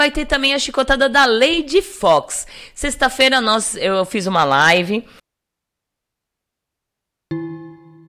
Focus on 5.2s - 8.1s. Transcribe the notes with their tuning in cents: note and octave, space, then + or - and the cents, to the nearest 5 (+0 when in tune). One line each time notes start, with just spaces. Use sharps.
D#3 +30 E4 +5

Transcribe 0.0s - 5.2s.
vai ter também a chicotada da Lady Fox. Sexta-feira nós eu fiz uma live